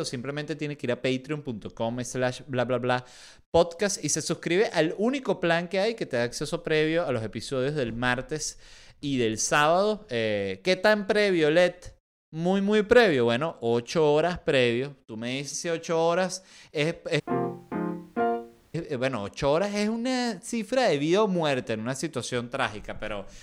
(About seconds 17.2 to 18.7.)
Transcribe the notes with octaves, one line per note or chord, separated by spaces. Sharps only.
C3 F3 A#3 F4
F3 G#3 D#4
A#3 F4 A#4 F5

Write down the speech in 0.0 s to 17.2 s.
Simplemente tiene que ir a patreon.com slash bla, bla, bla podcast y se suscribe al único plan que hay que te da acceso previo a los episodios del martes y del sábado. Eh, ¿Qué tan previo, Let? Muy, muy previo. Bueno, ocho horas previo. Tú me dices si ocho horas es,